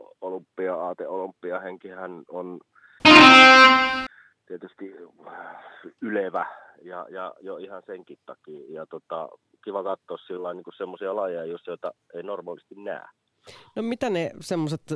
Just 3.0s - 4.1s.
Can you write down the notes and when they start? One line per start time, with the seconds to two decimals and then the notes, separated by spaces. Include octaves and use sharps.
3.06 D#4
3.11 F4
3.16 D#4
3.21 C4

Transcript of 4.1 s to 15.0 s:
tietysti ylevä ja, ja jo ihan senkin takia. Ja tota, kiva katsoa sillä niin semmoisia lajeja, just, joita ei normaalisti näe. No mitä ne semmoiset